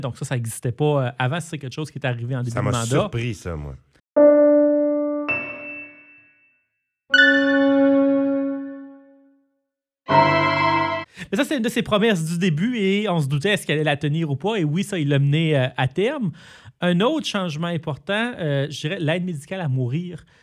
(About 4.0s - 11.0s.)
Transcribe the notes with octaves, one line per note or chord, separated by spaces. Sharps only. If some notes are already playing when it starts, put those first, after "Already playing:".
D4
E7
C#4 F#6 A6
G1 E4 E5 A#5 C6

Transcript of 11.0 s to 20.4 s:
Mais ça, c'est une de ses promesses du début et on se doutait est-ce qu'elle allait la tenir ou pas. Et oui, ça, il l'a mené euh, à terme. Un autre changement important, je dirais l'aide médicale à mourir.